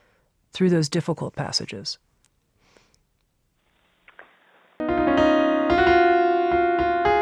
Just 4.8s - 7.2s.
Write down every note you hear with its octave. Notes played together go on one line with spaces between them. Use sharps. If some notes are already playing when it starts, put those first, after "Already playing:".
Already playing: B3 D#4
F4
D#4
C#4
D#4
F4
F#4
F4
F4
F4
G#4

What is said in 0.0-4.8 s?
through those difficult passages.